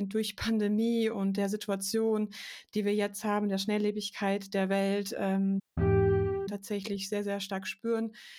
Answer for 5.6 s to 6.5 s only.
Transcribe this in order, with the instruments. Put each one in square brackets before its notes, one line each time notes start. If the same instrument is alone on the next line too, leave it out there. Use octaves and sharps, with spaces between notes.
[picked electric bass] E2 G#2 [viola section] G4